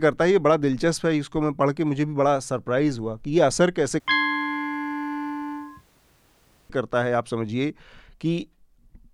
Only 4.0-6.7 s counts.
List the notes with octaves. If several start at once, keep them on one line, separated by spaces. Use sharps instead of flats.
D4 C6 G#6 C7